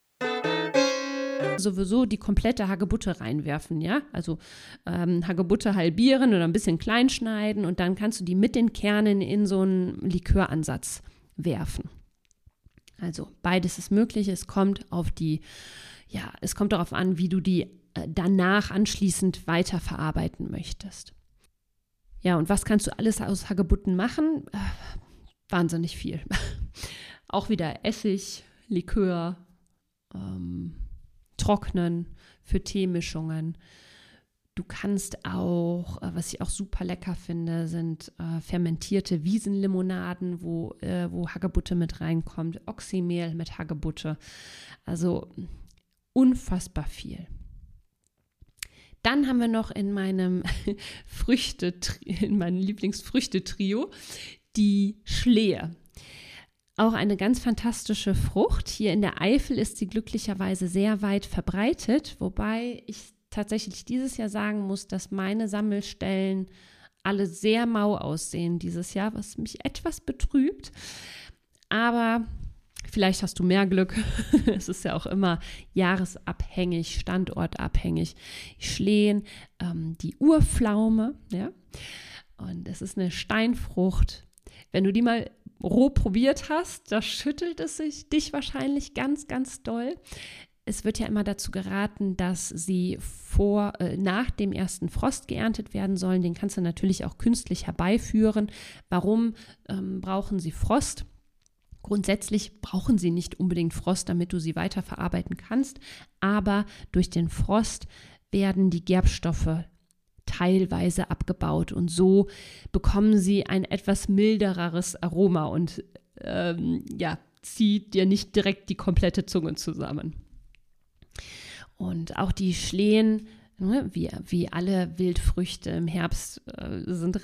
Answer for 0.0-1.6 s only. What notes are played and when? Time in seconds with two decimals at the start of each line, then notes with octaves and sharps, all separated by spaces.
0.21 B3 A4
0.44 E3 D#4 A4
0.74 C#4 C5 C#5
1.40 D3 G4